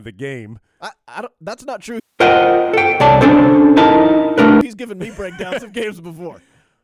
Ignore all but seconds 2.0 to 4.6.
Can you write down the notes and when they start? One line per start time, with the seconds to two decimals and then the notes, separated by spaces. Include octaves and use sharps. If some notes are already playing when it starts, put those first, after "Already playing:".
2.20 F4 A#4 C5 D#5 F#5 G5
2.73 A4 G5
3.00 C2 C#5 D5 A5
3.21 C#4 D4 A4 C5
3.77 D#4 E4 A#4 D#5 A5
4.38 A3 D4 A#4 B4